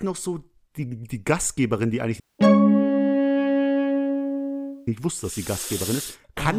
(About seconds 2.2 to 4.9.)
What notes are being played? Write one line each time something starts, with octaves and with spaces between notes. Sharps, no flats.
G#3 C#4 C#5 C#6